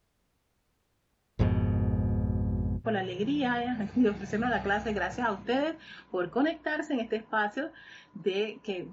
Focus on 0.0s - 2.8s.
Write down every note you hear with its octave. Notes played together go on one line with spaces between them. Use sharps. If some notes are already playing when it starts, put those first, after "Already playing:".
G#1 F2 G#2 B2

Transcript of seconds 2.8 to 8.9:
por la alegría de ofrecernos la clase. Gracias a ustedes por conectarse en este espacio de que